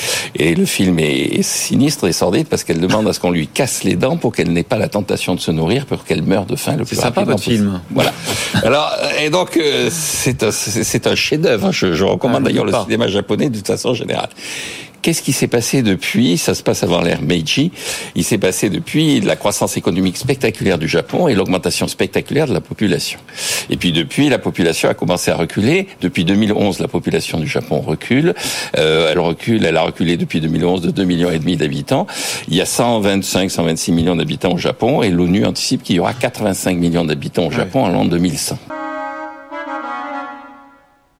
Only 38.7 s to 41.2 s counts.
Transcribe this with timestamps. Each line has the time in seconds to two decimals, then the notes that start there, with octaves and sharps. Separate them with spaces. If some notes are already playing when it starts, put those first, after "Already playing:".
Already playing: C#4 D#4
39.51 D4 E4
39.66 C#4 D#4
39.81 B3 C#4
40.01 D4
40.10 B3 C#4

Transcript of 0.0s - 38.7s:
Et le film est sinistre et sordide parce qu'elle demande à ce qu'on lui casse les dents pour qu'elle n'ait pas la tentation de se nourrir, pour qu'elle meure de faim le plus sympa, rapidement votre film. Voilà. Alors, et donc, euh, c'est un, c'est un chef-d'œuvre. Je, je recommande ah, d'ailleurs le cinéma japonais de toute façon générale. Qu'est-ce qui s'est passé depuis? Ça se passe avant l'ère Meiji. Il s'est passé depuis la croissance économique spectaculaire du Japon et l'augmentation spectaculaire de la population. Et puis depuis, la population a commencé à reculer. Depuis 2011, la population du Japon recule. Euh, elle recule, elle a reculé depuis 2011 de 2 millions et demi d'habitants. Il y a 125, 126 millions d'habitants au Japon et l'ONU anticipe qu'il y aura 85 millions d'habitants au Japon en l'an 2100.